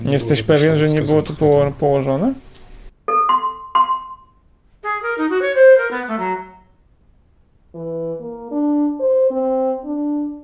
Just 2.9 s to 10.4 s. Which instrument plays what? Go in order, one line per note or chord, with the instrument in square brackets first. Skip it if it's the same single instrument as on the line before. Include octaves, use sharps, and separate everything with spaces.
[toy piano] A4
C6
C6
[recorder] G#4
A#4
D#4
F#4
C#5
C5
A#4
B3
A3
F#3
[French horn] E3
A#3
D4
C5
C4
D4